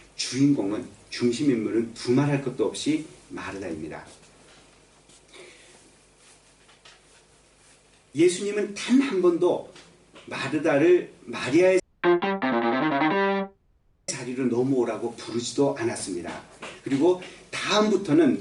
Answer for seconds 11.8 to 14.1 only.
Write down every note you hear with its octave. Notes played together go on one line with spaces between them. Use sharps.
F3
G3
C3
A#2
A#2
C3
D#3
C#3
D#3
G3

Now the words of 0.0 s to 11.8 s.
주인공은 중심 인물은 두말할 것도 없이 마르다입니다. 예수님은 단한 번도 마르다를 마리아의